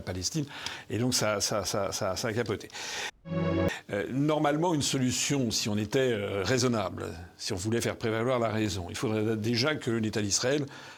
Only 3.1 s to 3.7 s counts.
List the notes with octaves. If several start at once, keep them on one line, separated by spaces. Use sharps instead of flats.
F#2 E3 C#5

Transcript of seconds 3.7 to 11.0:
normalement, une solution, si on était raisonnable, si on voulait faire prévaloir la raison, il faudrait déjà que l'État d'Israël